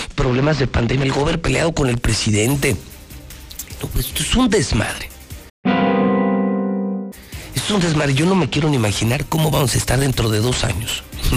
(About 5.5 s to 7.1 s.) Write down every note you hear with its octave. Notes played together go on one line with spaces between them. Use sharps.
G3 B3 C4 A#4 B4 F5